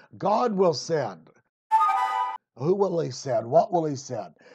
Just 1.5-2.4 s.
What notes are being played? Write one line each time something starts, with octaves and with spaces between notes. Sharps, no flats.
A5
D#6
G5
B5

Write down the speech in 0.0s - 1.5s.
God will send.